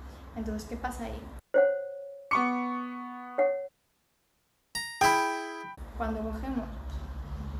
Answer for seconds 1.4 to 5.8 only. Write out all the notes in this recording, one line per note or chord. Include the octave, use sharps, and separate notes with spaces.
C5 C#5 F#5
B3 C#6 D6 C#7
C#5 F#5
A#5
E4 G#4 G5 B5